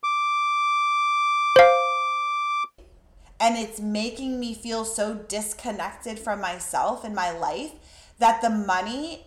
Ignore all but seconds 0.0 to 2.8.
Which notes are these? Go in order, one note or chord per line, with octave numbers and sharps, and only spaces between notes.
D6
C5 F5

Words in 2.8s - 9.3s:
and it's making me feel so disconnected from myself and my life that the money